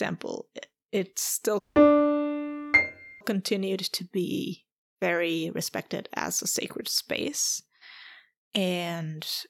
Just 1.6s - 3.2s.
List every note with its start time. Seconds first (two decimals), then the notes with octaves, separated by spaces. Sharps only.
1.76 D4
2.74 C7